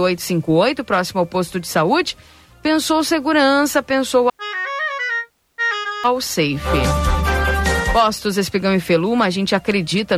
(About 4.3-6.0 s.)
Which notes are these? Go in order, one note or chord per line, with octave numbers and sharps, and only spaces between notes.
G#4
F#4
C#5
D#5
C#5
B4
A#4
A#4
G#4
G#4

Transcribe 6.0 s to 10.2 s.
ao Safe. Postos Espigão e Feluma, a gente acredita